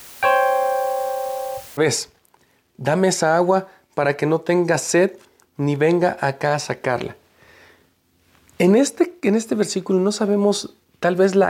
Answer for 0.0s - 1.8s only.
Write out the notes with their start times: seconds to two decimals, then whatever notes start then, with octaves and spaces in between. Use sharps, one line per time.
0.23 C5 C#5 G5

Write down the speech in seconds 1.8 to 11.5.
vez, dame esa agua para que no tenga sed ni venga acá a sacarla. En este, en este versículo no sabemos tal vez la